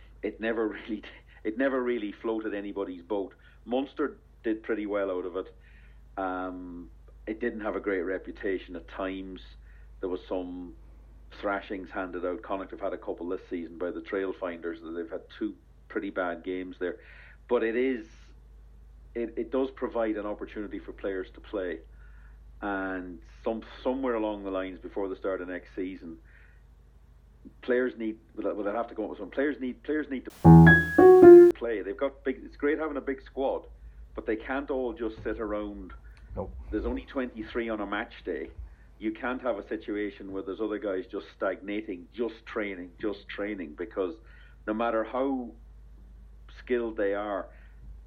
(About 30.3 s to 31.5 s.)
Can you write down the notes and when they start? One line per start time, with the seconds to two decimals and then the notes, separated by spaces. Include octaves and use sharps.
30.45 E2
30.67 G#6
30.98 F#4
31.22 F4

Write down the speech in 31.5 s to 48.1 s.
play. They've got big. It's great having a big squad, but they can't all just sit around. Nope. There's only 23 on a match day. You can't have a situation where there's other guys just stagnating, just training, just training, because no matter how skilled they are,